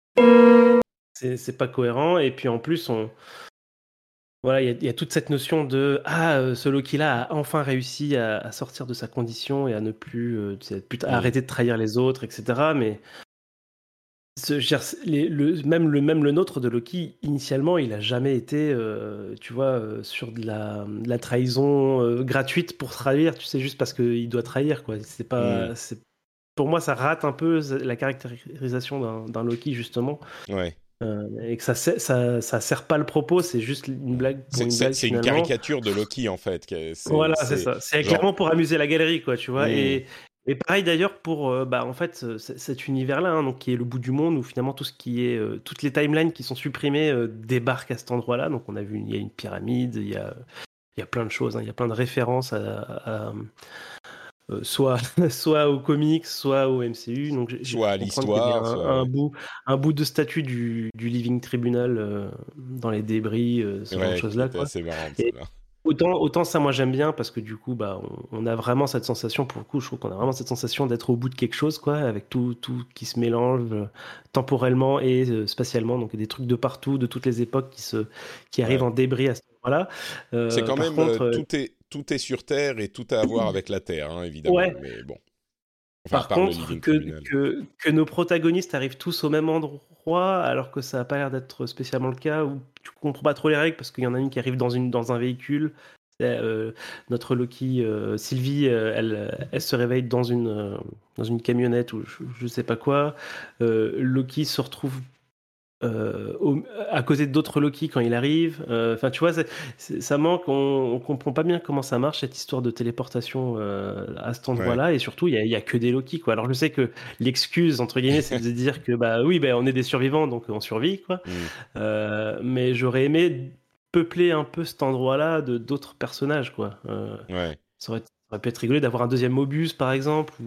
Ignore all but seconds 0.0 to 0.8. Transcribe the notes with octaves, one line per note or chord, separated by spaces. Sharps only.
A#3 B4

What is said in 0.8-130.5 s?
C'est pas cohérent. Et puis en plus, on voilà, il y, a toute cette notion de ah euh, ce Loki là a enfin réussi à, sortir de sa condition et à ne plus, euh, mm. arrêter de trahir les autres, etc. Mais le, même, le, même le nôtre de Loki, initialement, il a jamais été, euh, tu vois, euh, sur de la, la trahison euh, gratuite pour trahir, tu sais, juste parce qu'il doit trahir, quoi. C'est pas, mm. c'est, pour moi, ça rate un peu la caractérisation d'un, Loki, justement. Ouais. et que ça, ça, ça sert pas le propos, c'est juste une blague. c'est, une, caricature de Loki, en fait. voilà, c'est, ça. C'est clairement pour amuser la galerie, quoi, tu vois. Mm. Et, et pareil d'ailleurs pour euh, bah, en fait cet univers-là, hein, donc qui est le bout du monde où finalement tout ce qui est euh, toutes les timelines qui sont supprimées euh, débarquent à cet endroit-là. Donc on a vu il y a une pyramide, il y a il y a plein de choses, hein, il y a plein de références à, soit soit aux comics, soit au MCU. Donc soit à l'histoire, un, bout un bout de statue du, du Living Tribunal dans les débris, ce genre de choses là. Marrant. Autant, autant ça, moi j'aime bien parce que du coup, bah, on, a vraiment cette sensation, pour le coup, je trouve qu'on a vraiment cette sensation d'être au bout de quelque chose, quoi, avec tout, tout qui se mélange euh, temporellement et euh, spatialement, donc des trucs de partout, de toutes les époques qui, se, qui arrivent en débris à ce moment-là. Euh, C'est quand même, tout, est, tout est sur Terre et tout a à voir avec la Terre, hein, évidemment, mais bon. Par contre, que, que, que, nos protagonistes arrivent tous au même endroit, alors que ça n'a pas l'air d'être spécialement le cas, ou tu comprends pas trop les règles, parce qu'il y en a une qui arrive dans, une, dans un véhicule. Euh, notre Loki, euh, Sylvie, euh, elle, elle se réveille dans une, dans une camionnette ou je, ne sais pas quoi. Loki se retrouve euh, à côté d'autres Loki quand il arrive. Euh, enfin, tu vois, ça manque. On, on, comprend pas bien comment ça marche cette histoire de téléportation euh, à cet endroit-là. Et surtout, il y a, y a, que des Loki, quoi. Alors, je sais que l'excuse entre guillemets, c'est de dire que bah oui, bah, on est des survivants, donc on survit, quoi. Mm. mais j'aurais aimé peupler un peu cet endroit-là de d'autres personnages, quoi. ouais. Ça aurait, ça aurait, pu être rigolo d'avoir un deuxième Mobius, par exemple.